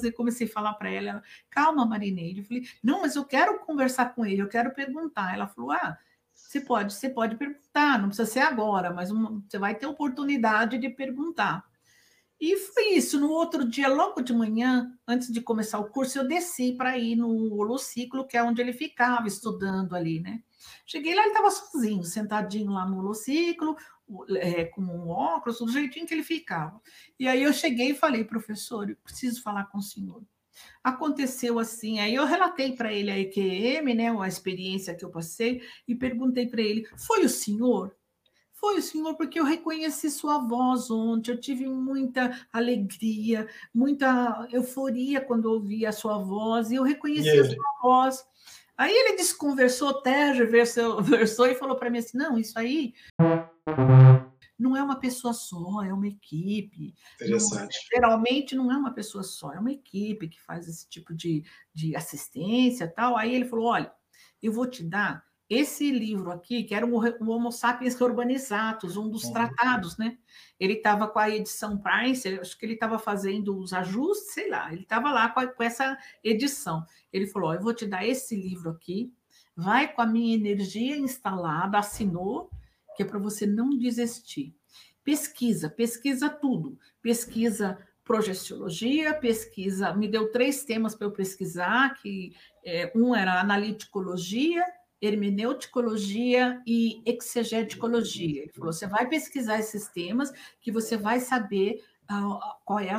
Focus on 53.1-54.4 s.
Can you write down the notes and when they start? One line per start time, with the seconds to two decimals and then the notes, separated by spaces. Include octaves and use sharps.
53.19 E3
53.67 D#3
53.78 C3
53.88 C3